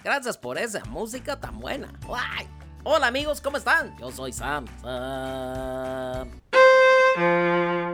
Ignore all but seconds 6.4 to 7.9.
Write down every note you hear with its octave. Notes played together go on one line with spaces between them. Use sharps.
C5
F3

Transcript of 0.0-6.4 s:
Gracias por esa música tan buena. Hola amigos, ¿cómo están? Yo soy Sam. Sam.